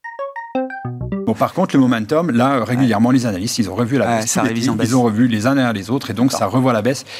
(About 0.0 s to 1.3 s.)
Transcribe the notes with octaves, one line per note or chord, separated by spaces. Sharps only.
A#5
C#5
A#5
C4
G5
B2
B1
G3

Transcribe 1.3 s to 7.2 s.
Bon, par contre, le momentum, là régulièrement les analystes, ils ont revu la baisse. ils ont revu les uns derrière les autres et donc ça revoit la baisse.